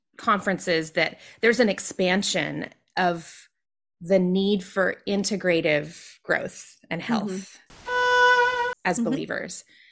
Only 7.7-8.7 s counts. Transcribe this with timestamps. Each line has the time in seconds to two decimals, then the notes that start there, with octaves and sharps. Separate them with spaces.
7.89 B4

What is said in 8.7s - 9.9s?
as mm-hmm. believers